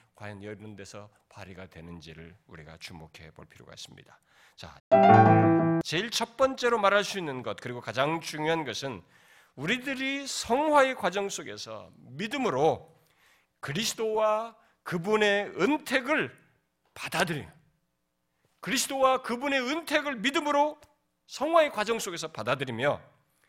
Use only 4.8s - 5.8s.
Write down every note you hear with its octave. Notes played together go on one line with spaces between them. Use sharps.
G3 E5
F5
A2
G5
E3 G5
E3
E3